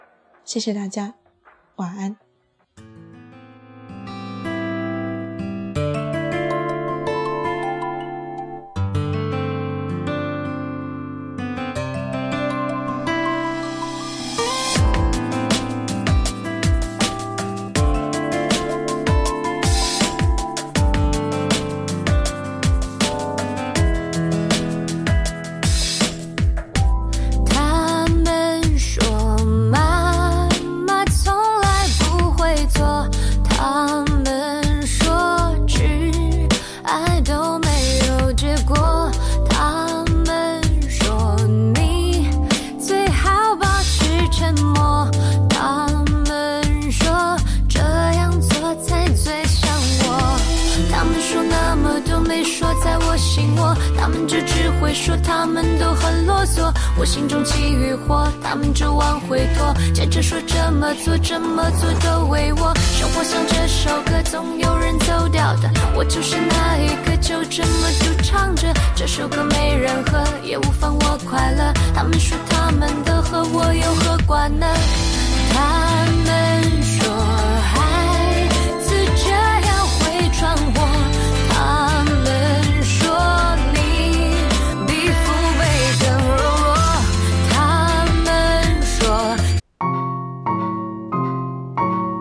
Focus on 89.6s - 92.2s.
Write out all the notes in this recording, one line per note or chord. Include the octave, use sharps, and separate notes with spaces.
C3 F3 A#5 C#6
A2 F#3 A#5 C#6
C3 F3 C6 D#6
A2 F#3 A#5 C#6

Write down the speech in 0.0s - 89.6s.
谢谢大家，晚安。我心中起欲火，他们就往回拖。接着说这么做这么做都为我，生活像这首歌，总有人走掉的，我就是那一个，就这么独唱着。这首歌没人和，也无妨我快乐。他们说他们的和我有何关呢？他们